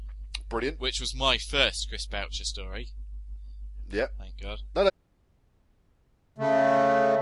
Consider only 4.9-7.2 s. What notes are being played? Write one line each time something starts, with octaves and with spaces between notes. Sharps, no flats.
C#3 A3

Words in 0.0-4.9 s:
brilliant. which was my first Chris Boucher story. Yeah. Thank God. No, no.